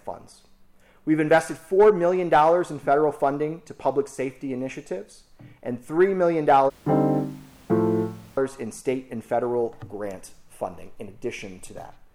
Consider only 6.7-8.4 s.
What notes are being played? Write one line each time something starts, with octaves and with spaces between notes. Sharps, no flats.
D3 G3 C4 D#4
A2 F3 A3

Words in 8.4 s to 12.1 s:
in state and federal grant funding in addition to that